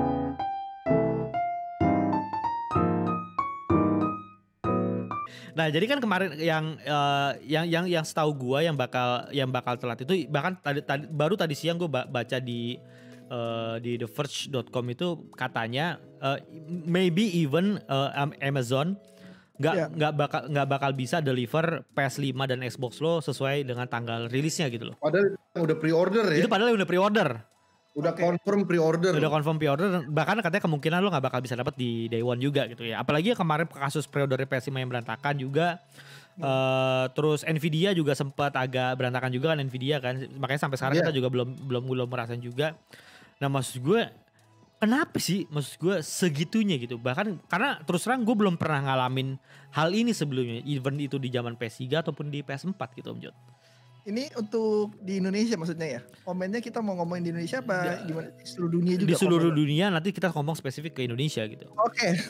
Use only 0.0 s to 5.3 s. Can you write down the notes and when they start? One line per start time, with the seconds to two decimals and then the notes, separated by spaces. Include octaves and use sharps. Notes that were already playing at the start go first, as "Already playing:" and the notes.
Already playing: E2 C#3 B3 G5
0.39 G5
0.86 C2 C3 E3 A3 E5
1.34 F5
1.80 G#2 E3 G3 C4 D#4 F5
2.13 A5
2.33 A5
2.44 A#5
2.71 D#6
2.75 G#2 F3 A#3 D#4 E6
3.07 D#6
3.39 C#6
3.70 G#2 E3 G3 A#3 D#4 D6
4.01 D#6
4.64 A2 F#3 B3 D#6
5.11 D6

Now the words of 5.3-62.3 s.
Nah jadi kan kemarin yang eh, yang yang yang setahu gua yang bakal yang bakal telat itu bahkan tadi, tadi baru tadi siang gua ba- baca di eh, di theverge.com itu katanya eh, maybe even eh, Am- Amazon nggak Iya. nggak bakal nggak bakal bisa deliver PS5 dan Xbox lo sesuai dengan tanggal rilisnya gitu loh. Padahal udah pre-order ya. Itu padahal udah pre-order, udah Oke. confirm pre-order. udah confirm pre-order bahkan katanya kemungkinan lo nggak bakal bisa dapat di day one juga gitu ya. Apalagi kemarin kasus pre-order PS5 yang berantakan juga eh terus Nvidia juga sempat agak berantakan juga kan Nvidia kan makanya sampai sekarang Iya. kita juga belum belum belum merasain juga nah maksud gue kenapa sih maksud gue segitunya gitu bahkan karena terus terang gue belum pernah ngalamin hal ini sebelumnya even itu di zaman PS3 ataupun di PS4 gitu Om Jod Ini untuk di Indonesia maksudnya ya? Komennya kita mau ngomongin di Indonesia apa Di- gimana? Di seluruh dunia juga? di seluruh komen? dunia nanti kita ngomong spesifik ke Indonesia gitu Oke,